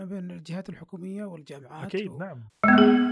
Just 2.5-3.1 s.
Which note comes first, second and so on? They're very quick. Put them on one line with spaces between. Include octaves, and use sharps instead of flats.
G#3 B3 A#3 G#4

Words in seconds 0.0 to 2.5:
بين الجهات الحكومية والجامعات أكيد و- نعم.